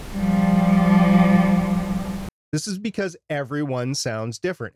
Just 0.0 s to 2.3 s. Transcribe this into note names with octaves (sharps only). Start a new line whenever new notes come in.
F3 G3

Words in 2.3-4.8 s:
This is because everyone sounds different.